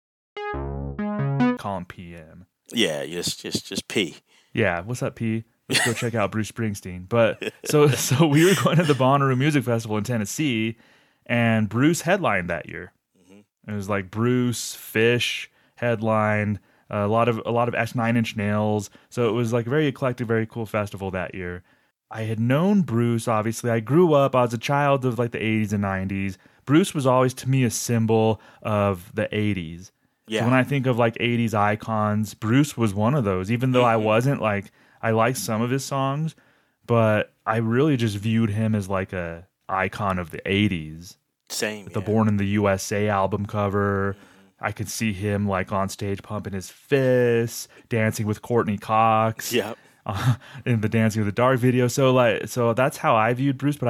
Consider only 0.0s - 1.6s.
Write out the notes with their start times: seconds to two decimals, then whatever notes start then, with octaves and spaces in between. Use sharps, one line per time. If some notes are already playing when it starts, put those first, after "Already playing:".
0.37 G#4
0.53 C#2
0.99 G#3
1.19 C#3
1.40 B3